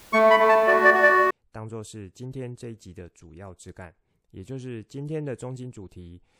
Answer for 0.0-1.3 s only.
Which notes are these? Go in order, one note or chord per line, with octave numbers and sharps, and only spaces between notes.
A3 C#6
B5
A3
A5
F#4 D5
D5
F#4
D5